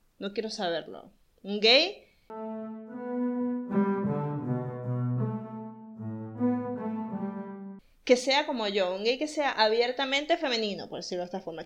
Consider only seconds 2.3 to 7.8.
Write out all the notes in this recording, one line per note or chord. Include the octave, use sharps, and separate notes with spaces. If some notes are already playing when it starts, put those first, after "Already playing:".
Already playing: A3
B3
G3
D3
B2
B2
A3
A2
B3
A3
G3